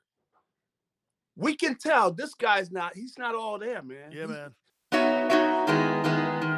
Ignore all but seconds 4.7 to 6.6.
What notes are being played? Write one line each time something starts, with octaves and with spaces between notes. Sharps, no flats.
B3 D#4 F#4 C#5 E5
B3 D#4 F#4 C#5 E5
D#3 G#3 B3 E4 G#4
D#3 G#3 B3 E4 G#4
D#3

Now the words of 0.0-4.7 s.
we can tell this guy's not he's not all there, man. Yeah, he, man.